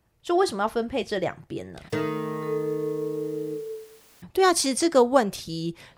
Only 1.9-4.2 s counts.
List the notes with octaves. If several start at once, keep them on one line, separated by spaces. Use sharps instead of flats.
D#3 A3
A4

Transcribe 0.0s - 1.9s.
就为什么要分配这两边呢？